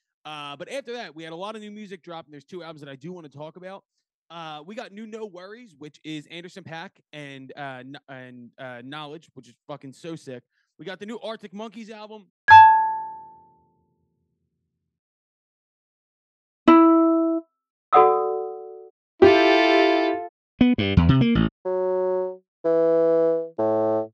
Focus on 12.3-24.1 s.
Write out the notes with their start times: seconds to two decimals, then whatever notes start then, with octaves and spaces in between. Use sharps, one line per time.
12.48 A5 G#6
16.68 E4
17.93 F#4 A4 D5 F#5 D#6 E6
19.22 E4 F4 G4 A4
20.61 B3
20.78 G2
20.97 E2
21.09 C3
21.21 A#3
21.35 A1
21.65 F#3
22.65 E3
23.59 A2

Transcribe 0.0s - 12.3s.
Uh, but after that, we had a lot of new music drop, and there's two albums that I do want to talk about. Uh, we got new NxWorries, which is Anderson Paak and uh, and uh, Knxwledge, which is fucking so sick. We got the new Arctic Monkeys album.